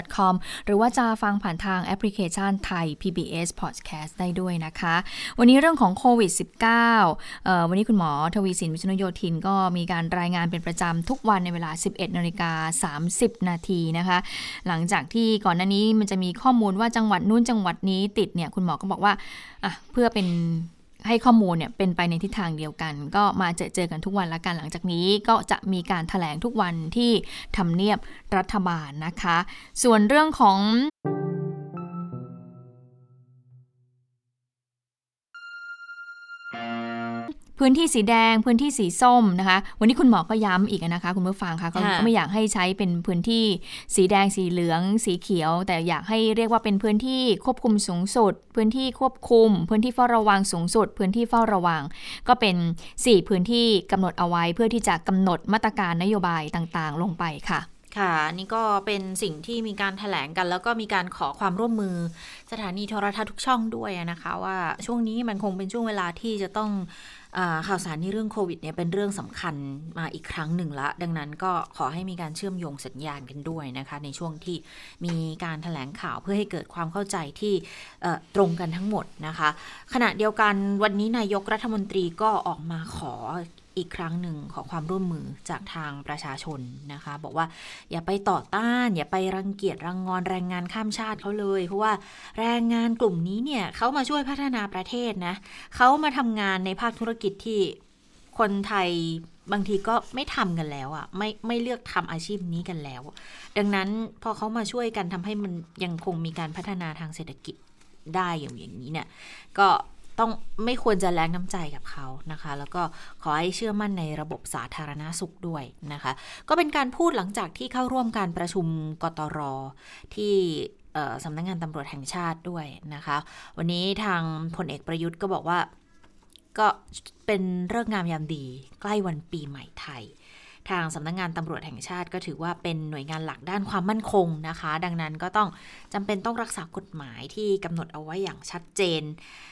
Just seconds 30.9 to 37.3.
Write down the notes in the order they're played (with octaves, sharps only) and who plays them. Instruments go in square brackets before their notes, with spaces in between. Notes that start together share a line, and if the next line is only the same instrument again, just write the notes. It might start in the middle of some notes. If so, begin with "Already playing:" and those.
[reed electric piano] D3 F3 G4
F3 E6
B2
[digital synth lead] F6
[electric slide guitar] A#2 F5